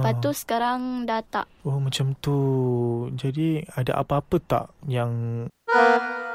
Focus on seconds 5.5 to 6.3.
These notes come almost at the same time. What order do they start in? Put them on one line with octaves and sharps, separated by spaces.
A#4 B4 B3 A#3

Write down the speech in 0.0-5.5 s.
Lepas tu sekarang dah tak. Oh macam tu Jadi ada apa-apa tak Yang